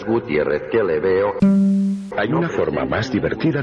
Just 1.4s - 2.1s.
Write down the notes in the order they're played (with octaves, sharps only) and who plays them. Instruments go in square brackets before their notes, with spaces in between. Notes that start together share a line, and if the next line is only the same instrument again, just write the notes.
[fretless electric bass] G3